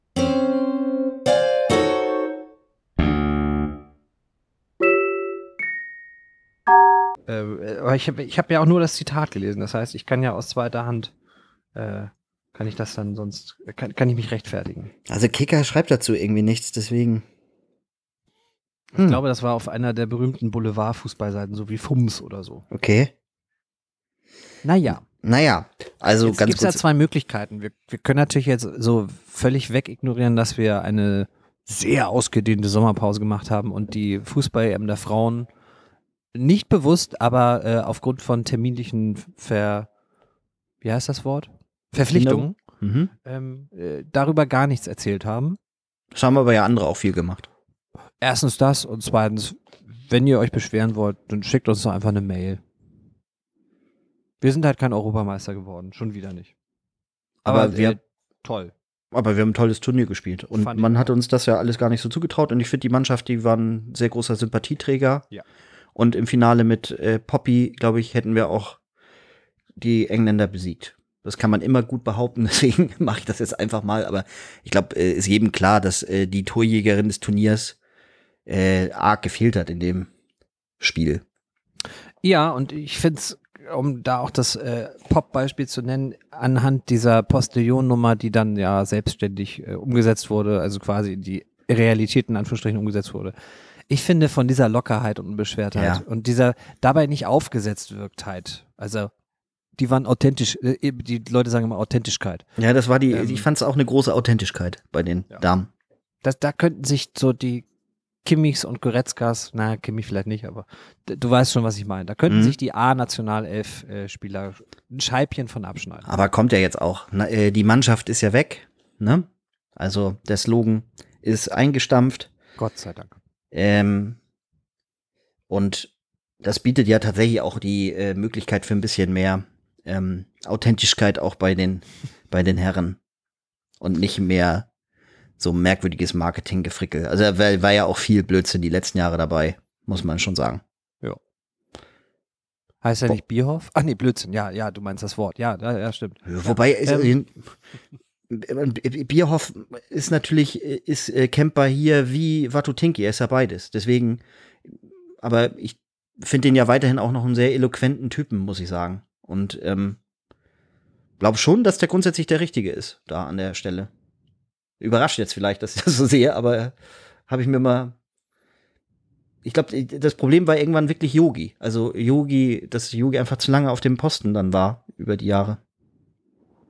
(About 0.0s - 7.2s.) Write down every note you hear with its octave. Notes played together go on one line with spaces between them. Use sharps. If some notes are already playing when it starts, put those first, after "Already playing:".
C4 C#4 C5
C5 D5 F5 F#5 G#5
D#4 F#4 A4 C5 C#5
D2
F4 G4 C#5 E6 B6 E7
A#6 C#7
G4 F#5 A#5 D6 G#6